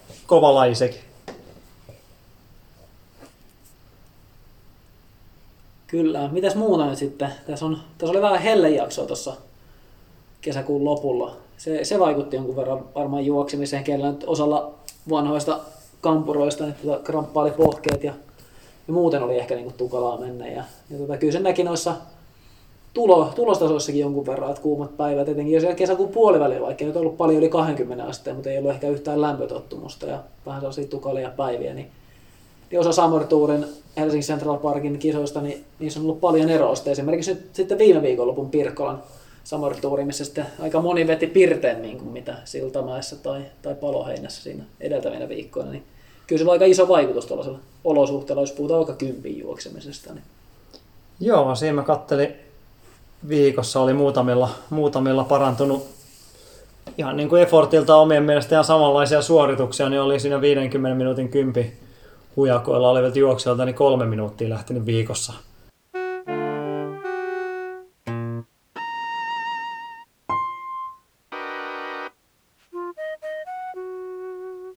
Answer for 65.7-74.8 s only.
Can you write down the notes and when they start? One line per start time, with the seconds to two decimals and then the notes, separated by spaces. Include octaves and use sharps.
65.95 F#4
66.28 D3 A3 D4 F4
66.65 G4
67.04 F#4
68.07 A#2
68.76 A#5
70.30 C6
71.32 D4 F#4 A#4 B4 D#5 G5
72.73 F4
72.97 D#5
73.22 D#5
73.46 F#5
73.75 F#4